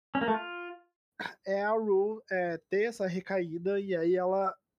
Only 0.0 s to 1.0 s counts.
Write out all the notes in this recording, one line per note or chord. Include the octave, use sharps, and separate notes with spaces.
C#4
A#3
A3
F4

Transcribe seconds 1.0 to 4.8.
é a Rue é, ter essa recaída e aí ela